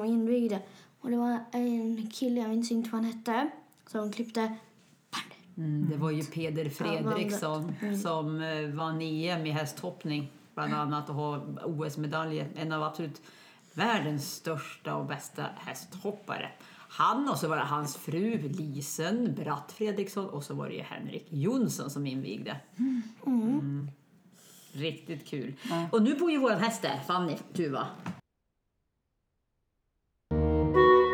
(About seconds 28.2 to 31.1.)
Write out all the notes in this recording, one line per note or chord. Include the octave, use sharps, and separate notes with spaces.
D#2 A#3
F#4 B4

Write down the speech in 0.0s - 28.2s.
invigde. Och det var en kille, jag minns inte vad han hette, som klippte bandet. Mm, det var ju Peder Fredriksson som eh, vann EM i hästhoppning bland annat och har OS-medaljer. En av absolut världens största och bästa hästhoppare. Han och så var det hans fru Lisen Bratt Fredriksson och så var det ju Henrik Jonsson som invigde. Mm. Riktigt kul. Och nu bor ju vår häst där, Fanny Tuva.